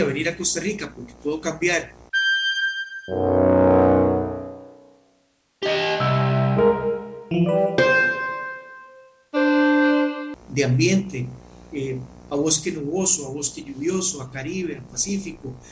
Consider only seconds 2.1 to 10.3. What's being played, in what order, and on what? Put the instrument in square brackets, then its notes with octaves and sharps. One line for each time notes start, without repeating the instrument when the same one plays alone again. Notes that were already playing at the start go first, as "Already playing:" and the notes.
[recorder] G6
[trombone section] B1 F#2
[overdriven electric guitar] G4 D#5
[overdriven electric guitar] C2 [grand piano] E6
[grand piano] G#3 A#4
[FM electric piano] E3 F3
[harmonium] G3 [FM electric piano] B4 D5
[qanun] C5
[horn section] D4 C5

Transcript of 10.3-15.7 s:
de ambiente eh, a bosque nuboso, a bosque lluvioso, a Caribe, a Pacífico,